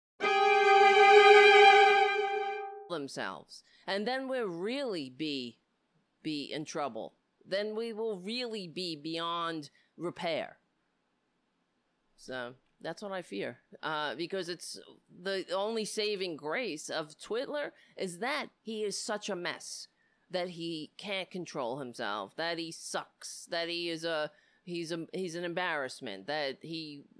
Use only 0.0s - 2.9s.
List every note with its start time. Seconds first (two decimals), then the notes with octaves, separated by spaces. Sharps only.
0.22 G4 G#4 G5